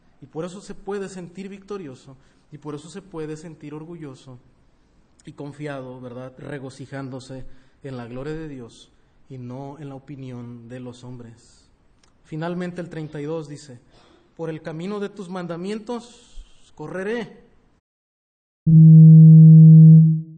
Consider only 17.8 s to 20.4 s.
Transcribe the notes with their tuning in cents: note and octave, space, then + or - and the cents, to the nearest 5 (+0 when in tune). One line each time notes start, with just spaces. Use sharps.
D#3 +40